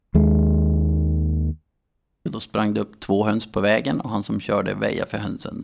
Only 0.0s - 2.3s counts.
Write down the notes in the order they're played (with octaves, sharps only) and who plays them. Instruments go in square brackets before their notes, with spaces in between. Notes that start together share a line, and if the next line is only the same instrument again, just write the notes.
[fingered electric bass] D#2 G#3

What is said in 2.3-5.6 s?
Och då sprang det upp två höns på vägen. Och han som körde väjade för hönsen.